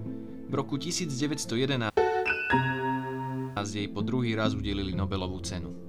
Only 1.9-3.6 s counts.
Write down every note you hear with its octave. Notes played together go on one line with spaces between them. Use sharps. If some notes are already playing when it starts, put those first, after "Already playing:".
F#4 A4
F#6 D#7 E7
C3 A#5 G#6